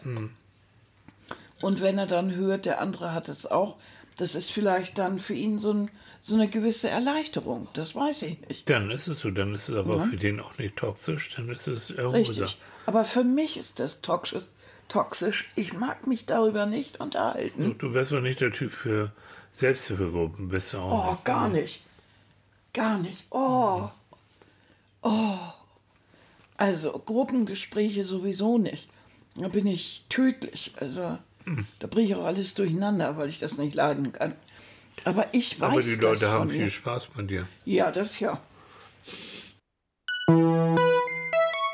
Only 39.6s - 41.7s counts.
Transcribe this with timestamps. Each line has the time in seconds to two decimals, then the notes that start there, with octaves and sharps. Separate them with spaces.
40.08 F#6
40.28 E3
40.77 B4
41.07 C7
41.33 E5
41.53 C#6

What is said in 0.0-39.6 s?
Hm. Und wenn er dann hört, der andere hat es auch, das ist vielleicht dann für ihn so, ein, so eine gewisse Erleichterung. Das weiß ich nicht. Dann ist es so, dann ist es aber für den auch nicht toxisch, dann ist es erhoser. Aber für mich ist das toxisch. toxisch. Ich mag mich darüber nicht unterhalten. Du wärst doch nicht der Typ für Selbsthilfegruppen, bist du auch Oh, nicht. gar nicht. Gar nicht. Oh. Oh. Also Gruppengespräche sowieso nicht. Da bin ich tödlich. Also da bringe ich auch alles durcheinander, weil ich das nicht leiden kann. Aber ich weiß Aber die Leute haben viel. Spaß bei dir. Ja, das ja.